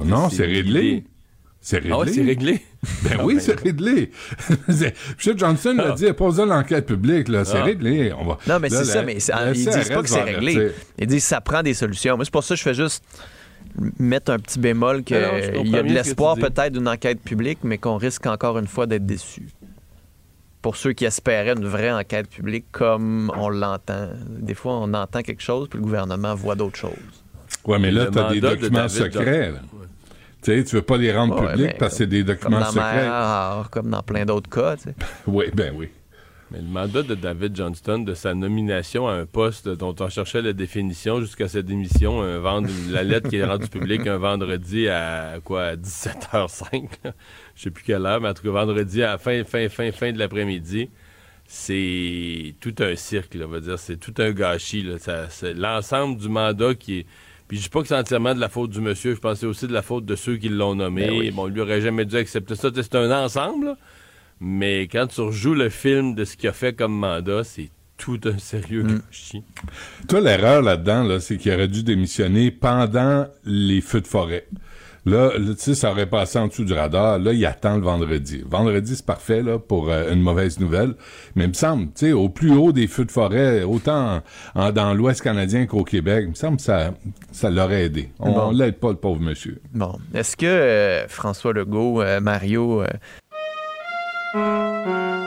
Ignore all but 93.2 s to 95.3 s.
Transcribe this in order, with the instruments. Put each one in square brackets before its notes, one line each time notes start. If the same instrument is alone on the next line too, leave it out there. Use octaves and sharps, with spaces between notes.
[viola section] D#5
F5
[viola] G#3 [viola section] E5
[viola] F#3 [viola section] F5